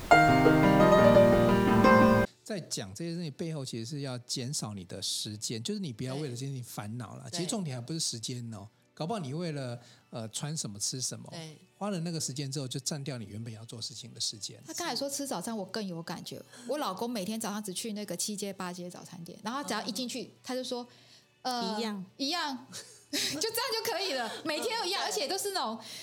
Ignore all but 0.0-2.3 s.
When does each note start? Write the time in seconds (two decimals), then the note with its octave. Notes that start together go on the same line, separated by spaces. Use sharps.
0.11 D#3 F5
0.28 C3
0.45 D#3
0.63 G3
0.80 F3 D#5
0.92 D#5
0.98 A#2
1.04 D5
1.14 A#2 D5
1.32 A#2
1.49 G3
1.67 A2
1.84 A2 C5
2.01 A2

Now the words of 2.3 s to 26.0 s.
在讲这些事情背后，其实是要减少你的时间，就是你不要为了这些事情烦恼了。其实重点还不是时间哦，搞不好你为了呃穿什么吃什么，花了那个时间之后，就占掉你原本要做事情的时间。他刚才说吃早餐，我更有感觉。我老公每天早上只去那个七街八街早餐店，然后只要一进去，他就说，呃，一样一样，就这样就可以了，每天都一样，而且都是那种。